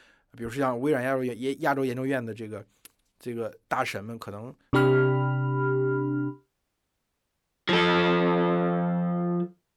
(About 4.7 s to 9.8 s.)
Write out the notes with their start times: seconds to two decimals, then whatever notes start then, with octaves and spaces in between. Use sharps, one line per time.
4.73 C3 D4 G4 B5 F6
7.69 F3 A4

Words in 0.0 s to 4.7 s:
比如说像微软亚洲研亚洲研究院的这个这个大神们，可能